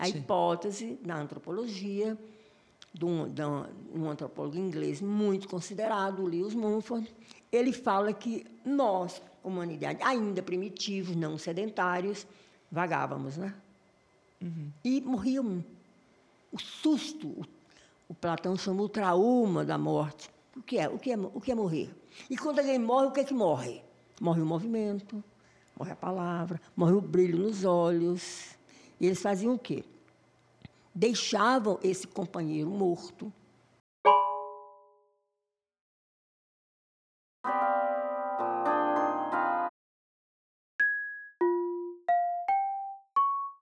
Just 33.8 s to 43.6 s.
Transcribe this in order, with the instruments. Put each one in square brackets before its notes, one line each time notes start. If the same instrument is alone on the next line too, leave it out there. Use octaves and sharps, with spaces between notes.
[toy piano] G#4 D5 G#5 B5 C6
[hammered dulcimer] B3 C4 G4 D5
F5
A#2 F3
D4 G#4 G5
D#3 C6
F3 C4 B4 F5
[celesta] G#6
F4
F5
G5
C#6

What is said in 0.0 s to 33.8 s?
A hipótese da antropologia, de um, de um- antropólogo inglês muito considerado, Lewis Mumford, ele fala que nós, humanidade, ainda primitivos, não sedentários, vagávamos, né? E morríamos. O susto, o, o Platão chama o trauma da morte. O que é? O que é, o que é morrer? E quando alguém morre, o que é que morre? Morre o movimento, morre a palavra, morre o brilho nos olhos. E eles faziam o quê? Deixavam esse companheiro morto